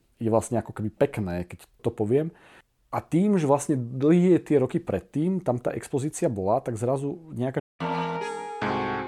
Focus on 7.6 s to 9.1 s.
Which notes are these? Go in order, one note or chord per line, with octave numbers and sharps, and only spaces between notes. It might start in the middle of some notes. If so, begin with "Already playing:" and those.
E2 G#2 E3 A#4 A5
G#4
C2 G#2 G#3 C4 F#4 A4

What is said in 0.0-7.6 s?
je vlastne ako keby pekné, keď to poviem. A tým, že vlastne dlhé tie roky predtým, tam tá expozícia bola, tak zrazu nejaká